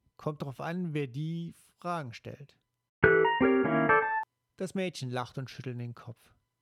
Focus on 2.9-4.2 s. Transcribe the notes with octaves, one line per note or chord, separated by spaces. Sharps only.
E3 G4 A4 F#6
A#5
C4 G4 A#4 C#5
D#3 A#3 C#4 E4
A4 C5 D5
A5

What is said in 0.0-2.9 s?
Kommt drauf an, wer die Fragen stellt.